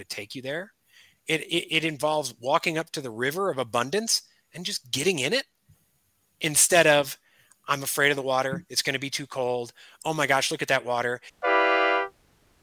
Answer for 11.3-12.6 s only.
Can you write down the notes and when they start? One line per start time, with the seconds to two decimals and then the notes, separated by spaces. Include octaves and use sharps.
11.42 E4 G4 B4 D5 F5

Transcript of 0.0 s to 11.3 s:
take you there. It, it, it involves walking up to the river of abundance and just getting in it instead of I'm afraid of the water. It's going to be too cold. Oh my gosh, look at that water.